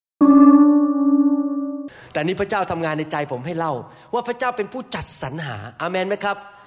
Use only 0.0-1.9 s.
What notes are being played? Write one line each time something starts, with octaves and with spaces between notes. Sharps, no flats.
C#4 D4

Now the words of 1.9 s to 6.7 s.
แต่นี่พระเจ้าทำงานในใจผมให้เล่าว่าพระเจ้าเป็นผู้จัดสรรหาอาเมนไหมครับ